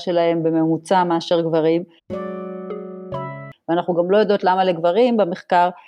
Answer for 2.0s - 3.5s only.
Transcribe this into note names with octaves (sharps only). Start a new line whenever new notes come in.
F#3 G#3 D5
G#4
C#3 C#5 E5 B5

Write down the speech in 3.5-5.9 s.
ואנחנו גם לא יודעות למה לגברים במחקר